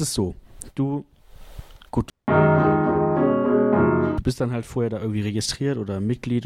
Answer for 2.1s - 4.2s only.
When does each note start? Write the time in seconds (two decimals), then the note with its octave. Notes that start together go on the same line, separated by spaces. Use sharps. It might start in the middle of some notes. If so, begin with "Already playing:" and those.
2.28 F#2 D#3 G#3 D#4
2.57 F2 D#3 G#3 D#4
2.86 F2 D#3 G#3 D#4
3.15 B2 G#3 C#4
3.44 B2 G#3 C#4
3.73 F#2 C#3 F3 A#3 D#4
4.02 D#4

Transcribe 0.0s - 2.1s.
ist so, du, gut,